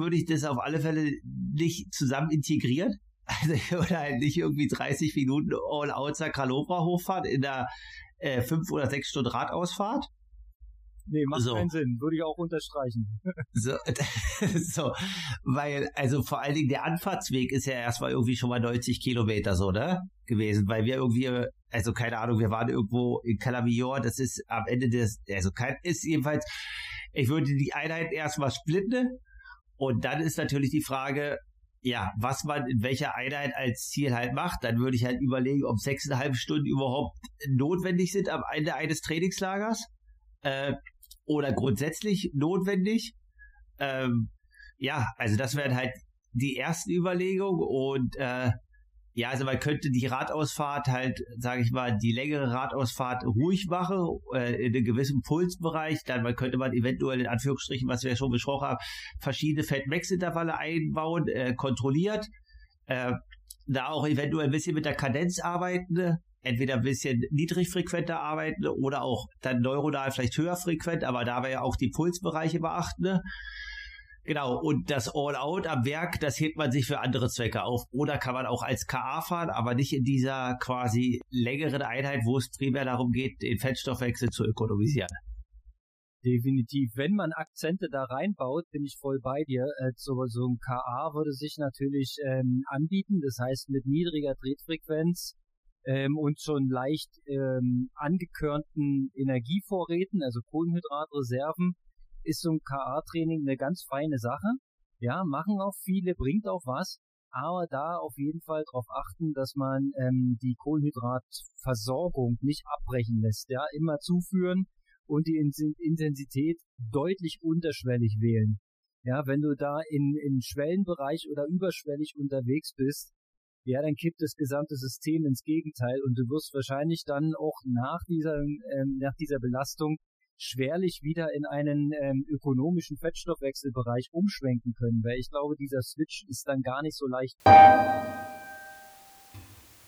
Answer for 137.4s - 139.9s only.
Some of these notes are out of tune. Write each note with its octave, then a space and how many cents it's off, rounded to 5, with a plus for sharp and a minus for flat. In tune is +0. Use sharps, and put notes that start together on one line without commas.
D#5 +0 G5 +0